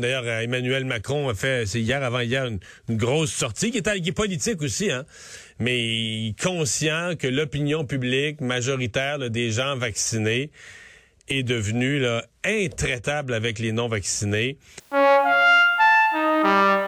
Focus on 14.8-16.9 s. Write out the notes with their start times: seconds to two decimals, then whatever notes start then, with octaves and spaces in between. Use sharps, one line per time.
14.93 C#4
15.26 F5
15.79 A5
16.14 D#4
16.44 G3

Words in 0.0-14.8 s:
D'ailleurs, euh, Emmanuel Macron a fait, c'est hier avant hier, une, grosse sortie qui est, qui est politique aussi, hein, mais conscient que l'opinion publique majoritaire des gens vaccinés est devenue intraitable avec les non-vaccinés.